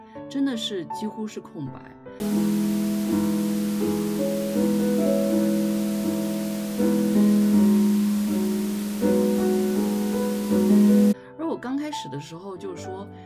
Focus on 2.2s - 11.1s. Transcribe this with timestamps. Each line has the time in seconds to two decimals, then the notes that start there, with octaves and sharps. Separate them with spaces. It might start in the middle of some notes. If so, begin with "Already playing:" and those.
Already playing: G#2 E3 B3 E4 G#4
2.31 G#2 E3
3.06 E3
3.11 G#2
3.80 G#2 E3 G#4
4.18 C#4
4.55 G#2 E3 B3
4.80 B3
4.98 E4
5.05 C#4
5.30 G#2 E3
6.04 G#2 E3
6.78 G#2 E3 B3
7.15 G#3
7.53 G#2 F#3
8.27 G#2 F#3
9.01 G#2 F#3 B3
9.38 F#4
9.75 G#2 F#3 G#4
10.13 B4
10.50 G#2 F#3 B3
10.69 G#3
10.88 B3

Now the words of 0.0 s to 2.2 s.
真的是几乎是空白。